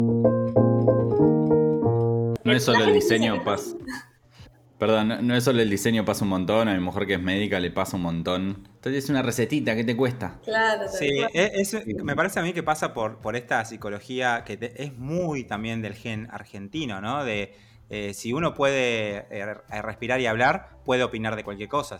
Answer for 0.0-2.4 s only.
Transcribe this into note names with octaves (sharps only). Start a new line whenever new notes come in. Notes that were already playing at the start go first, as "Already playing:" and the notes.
Already playing: A#2 A#3
A#4
C5
A#2 G#3 C4 C5
C5
A#4
G#4
D#3 A#3 A#4
A#4
A#2 A#3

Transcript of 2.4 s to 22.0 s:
No es solo el diseño, pasa. Perdón, no, no, es solo el diseño pasa un montón, a mi mujer que es médica le pasa un montón. Entonces es una recetita, ¿qué te cuesta? Claro, sí, es, es, me parece a mí que pasa por, por esta psicología que te, es muy también del gen argentino, ¿no? De eh, si uno puede eh, respirar y hablar, puede opinar de cualquier cosa.